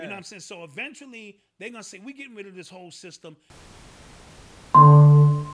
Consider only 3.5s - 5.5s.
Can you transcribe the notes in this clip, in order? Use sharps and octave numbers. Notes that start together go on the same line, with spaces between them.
D3 C6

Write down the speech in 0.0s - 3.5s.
You know what I'm saying? So eventually they're to say, we're getting rid of this whole system.